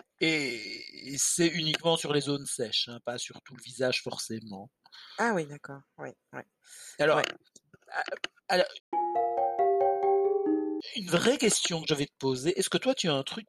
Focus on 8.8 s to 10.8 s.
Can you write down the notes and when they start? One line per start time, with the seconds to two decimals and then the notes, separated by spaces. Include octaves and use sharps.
8.93 F4 G#5
9.15 A#4 F5
9.37 C#5 G5
9.59 G4 F5
9.80 C#5 G5
10.03 G4 G5
10.25 G#4
10.46 D#4